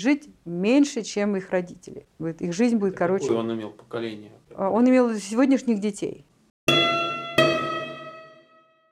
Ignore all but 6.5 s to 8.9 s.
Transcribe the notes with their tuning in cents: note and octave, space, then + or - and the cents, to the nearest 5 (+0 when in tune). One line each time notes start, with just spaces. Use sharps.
E5 +45
E5 -45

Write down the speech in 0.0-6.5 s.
жить меньше, чем их родители. Их жизнь будет это короче. Какое он имел поколение? А, он имел сегодняшних детей.